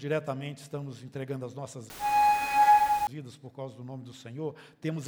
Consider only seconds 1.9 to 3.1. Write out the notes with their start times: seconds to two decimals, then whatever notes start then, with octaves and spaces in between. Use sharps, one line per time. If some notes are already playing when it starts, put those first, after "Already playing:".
2.01 G#5